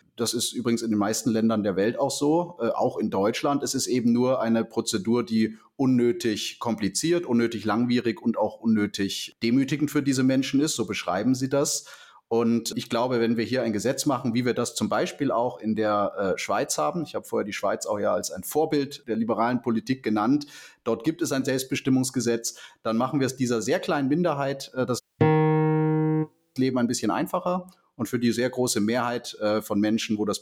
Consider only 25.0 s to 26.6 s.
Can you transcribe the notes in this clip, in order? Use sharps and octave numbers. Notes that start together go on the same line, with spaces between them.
D#3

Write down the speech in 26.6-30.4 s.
Leben ein bisschen einfacher und für die sehr große Mehrheit äh, von Menschen, wo das